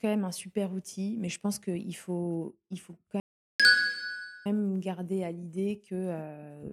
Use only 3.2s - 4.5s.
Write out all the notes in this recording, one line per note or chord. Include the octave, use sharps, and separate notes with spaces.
G#6
F#6